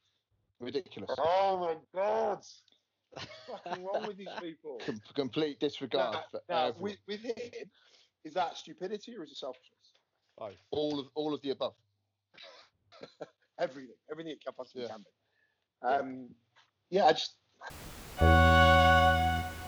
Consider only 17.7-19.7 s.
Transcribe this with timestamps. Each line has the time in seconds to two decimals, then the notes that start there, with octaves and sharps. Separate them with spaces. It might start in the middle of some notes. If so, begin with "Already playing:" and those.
18.21 E2 C#5 F#5